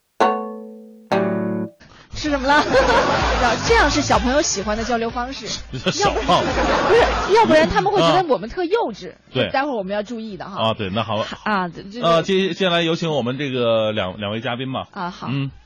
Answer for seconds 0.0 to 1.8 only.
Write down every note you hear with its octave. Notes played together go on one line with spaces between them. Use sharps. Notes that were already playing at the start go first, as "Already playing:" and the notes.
A3 B3 C#5
A2 E3 F#3 G3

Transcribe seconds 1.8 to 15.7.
吃什么了？”然 后这样是小朋友喜欢的交流方式。这叫小胖子不是，要不然他们会觉得啊我们特幼稚。对待会儿我们要注意的哈。啊，对，那好，啊，这这呃，接接下来有请我们这个两两位嘉宾吧。啊好嗯，